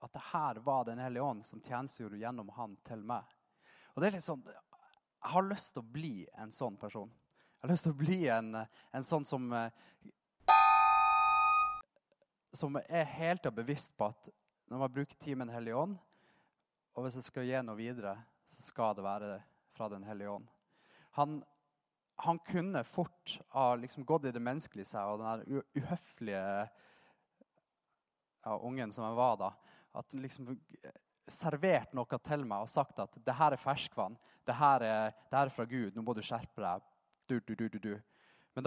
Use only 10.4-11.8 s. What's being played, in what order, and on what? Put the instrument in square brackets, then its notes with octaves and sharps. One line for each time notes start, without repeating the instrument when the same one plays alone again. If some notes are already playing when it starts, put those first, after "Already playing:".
[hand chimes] F#5 G5 A5 [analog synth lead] D#6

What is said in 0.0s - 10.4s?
at det her var Den hellige ånd som tjenestegjorde gjennom han til meg. Og det er litt sånn, Jeg har lyst til å bli en sånn person. Jeg har lyst til å bli en, en sånn som eh,